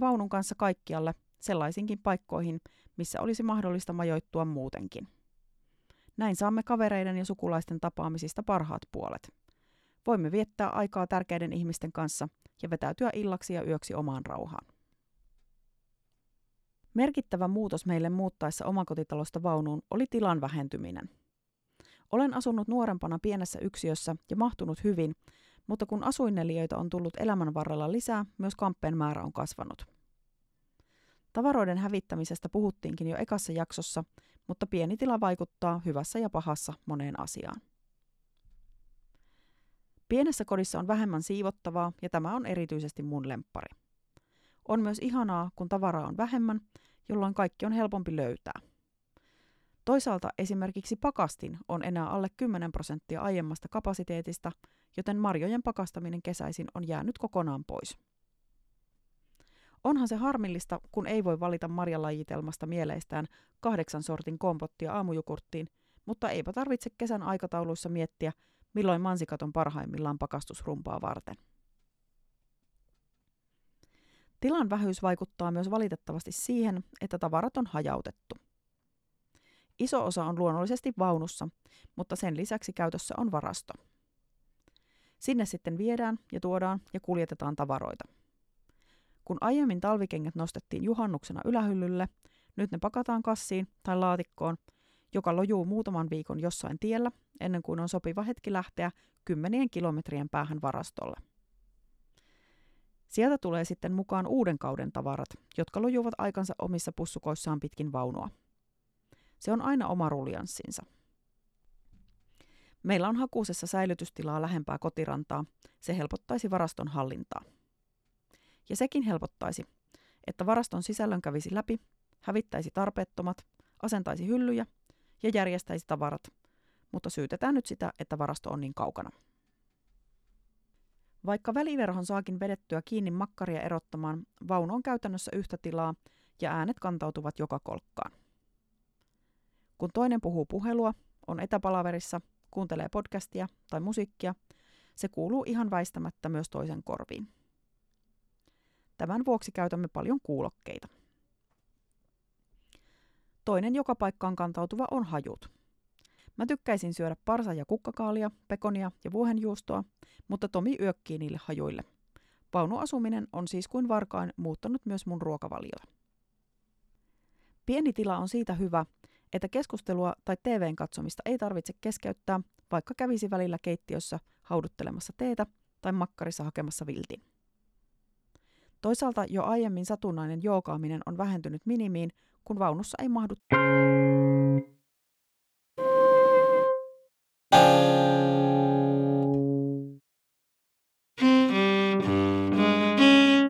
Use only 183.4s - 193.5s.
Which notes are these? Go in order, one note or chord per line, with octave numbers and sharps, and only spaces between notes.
C#3 C5 C6 F6
C5
C#3 F3 D4 G5 G#5
C4
G3
G2
G#3
C#4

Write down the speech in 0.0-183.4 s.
vaunun kanssa kaikkialle, sellaisinkin paikkoihin, missä olisi mahdollista majoittua muutenkin. Näin saamme kavereiden ja sukulaisten tapaamisista parhaat puolet. Voimme viettää aikaa tärkeiden ihmisten kanssa ja vetäytyä illaksi ja yöksi omaan rauhaan. Merkittävä muutos meille muuttaessa omakotitalosta vaunuun oli tilan vähentyminen. Olen asunut nuorempana pienessä yksiössä ja mahtunut hyvin, mutta kun asuinnelijöitä on tullut elämän varrella lisää, myös kamppeen määrä on kasvanut. Tavaroiden hävittämisestä puhuttiinkin jo ekassa jaksossa, mutta pieni tila vaikuttaa hyvässä ja pahassa moneen asiaan. Pienessä kodissa on vähemmän siivottavaa ja tämä on erityisesti mun lemppari. On myös ihanaa, kun tavaraa on vähemmän, jolloin kaikki on helpompi löytää. Toisaalta esimerkiksi pakastin on enää alle 10 prosenttia aiemmasta kapasiteetista, joten marjojen pakastaminen kesäisin on jäänyt kokonaan pois. Onhan se harmillista, kun ei voi valita marjalajitelmasta mieleistään kahdeksan sortin kompottia aamujukurttiin, mutta eipä tarvitse kesän aikatauluissa miettiä, milloin mansikat on parhaimmillaan pakastusrumpaa varten. Tilan vähyys vaikuttaa myös valitettavasti siihen, että tavarat on hajautettu. Iso osa on luonnollisesti vaunussa, mutta sen lisäksi käytössä on varasto. Sinne sitten viedään ja tuodaan ja kuljetetaan tavaroita. Kun aiemmin talvikengät nostettiin juhannuksena ylähyllylle, nyt ne pakataan kassiin tai laatikkoon, joka lojuu muutaman viikon jossain tiellä ennen kuin on sopiva hetki lähteä kymmenien kilometrien päähän varastolle. Sieltä tulee sitten mukaan uuden kauden tavarat, jotka lojuvat aikansa omissa pussukoissaan pitkin vaunua. Se on aina oma ruljanssinsa. Meillä on hakuusessa säilytystilaa lähempää kotirantaa. Se helpottaisi varaston hallintaa. Ja sekin helpottaisi, että varaston sisällön kävisi läpi, hävittäisi tarpeettomat, asentaisi hyllyjä ja järjestäisi tavarat, mutta syytetään nyt sitä, että varasto on niin kaukana. Vaikka väliverhon saakin vedettyä kiinni makkaria erottamaan, vaunu on käytännössä yhtä tilaa ja äänet kantautuvat joka kolkkaan. Kun toinen puhuu puhelua, on etäpalaverissa, kuuntelee podcastia tai musiikkia, se kuuluu ihan väistämättä myös toisen korviin. Tämän vuoksi käytämme paljon kuulokkeita. Toinen joka paikkaan kantautuva on hajut. Mä tykkäisin syödä parsa- ja kukkakaalia, pekonia ja vuohenjuustoa, mutta Tomi yökkii niille hajuille. Vaunuasuminen on siis kuin varkain muuttanut myös mun ruokavaliota. Pieni tila on siitä hyvä, että keskustelua tai TVn katsomista ei tarvitse keskeyttää, vaikka kävisi välillä keittiössä hauduttelemassa teetä tai makkarissa hakemassa viltin. Toisaalta jo aiemmin satunnainen jookaaminen on vähentynyt minimiin, kun vaunussa ei mahdu